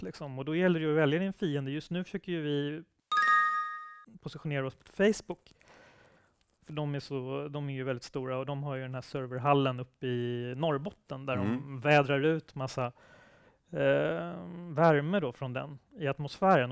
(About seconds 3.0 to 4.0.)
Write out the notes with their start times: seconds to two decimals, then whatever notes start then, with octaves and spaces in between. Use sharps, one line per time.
3.12 D#6
3.17 G#6
3.22 A#6
3.28 D#6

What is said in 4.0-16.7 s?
positionera oss på Facebook. För de är, så, de är ju väldigt stora och de har ju den här serverhallen uppe i Norrbotten där mm. de vädrar ut massa eh, värme då från den i atmosfären.